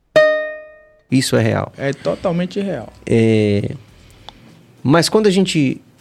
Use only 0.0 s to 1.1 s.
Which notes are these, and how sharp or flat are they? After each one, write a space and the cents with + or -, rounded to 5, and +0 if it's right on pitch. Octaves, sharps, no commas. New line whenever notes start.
D#5 -15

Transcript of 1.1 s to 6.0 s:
Isso é real. É totalmente real. É, mas quando a gente